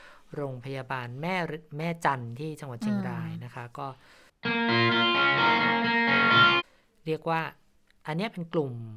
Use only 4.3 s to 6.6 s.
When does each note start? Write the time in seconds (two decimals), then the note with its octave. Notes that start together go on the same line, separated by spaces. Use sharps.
4.45 A#3
4.69 F4
4.91 F4
5.15 C#4
5.38 A#3
5.61 A#3
5.84 A#3
6.07 C#4
6.31 F4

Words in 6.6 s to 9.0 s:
เรียกว่าอันนี้เป็นกลุ่ม